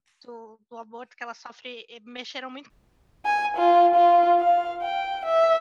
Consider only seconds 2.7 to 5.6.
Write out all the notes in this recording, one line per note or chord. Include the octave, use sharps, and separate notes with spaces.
G#5
F4
F4
F5
G5
E5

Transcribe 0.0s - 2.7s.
do, do aborto que ela sofre eh, mexeram muito